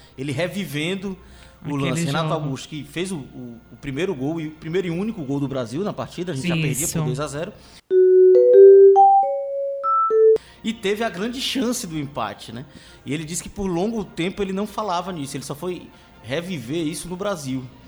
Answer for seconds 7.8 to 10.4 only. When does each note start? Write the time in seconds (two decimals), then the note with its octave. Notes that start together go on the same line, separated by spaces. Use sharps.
7.91 F#4
8.35 B4
8.54 G4
8.96 G5
9.23 C#5
9.84 E6
10.10 A4